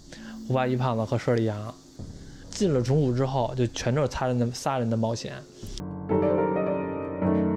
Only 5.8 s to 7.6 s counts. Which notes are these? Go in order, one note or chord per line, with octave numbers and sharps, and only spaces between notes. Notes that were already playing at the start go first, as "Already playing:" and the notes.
Already playing: F#1 D3
F#1 F#2 D#3 G3 A4
D5
C5
A#4
D#5
D5
F#2 D#3 A3